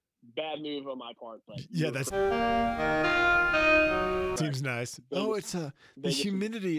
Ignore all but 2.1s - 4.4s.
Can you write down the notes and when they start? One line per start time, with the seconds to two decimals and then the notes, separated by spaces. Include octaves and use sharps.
2.12 G3
2.31 A#3
2.78 D#3
3.03 F4
3.53 D#4
3.88 F#3